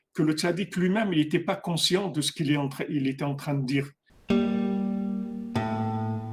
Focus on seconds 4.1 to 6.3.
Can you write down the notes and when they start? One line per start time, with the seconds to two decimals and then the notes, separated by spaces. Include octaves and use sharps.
4.30 G3 A#3
5.56 A2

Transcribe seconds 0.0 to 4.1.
que le tzaddik lui-même, il n'était pas conscient de ce qu'il il était en train de dire,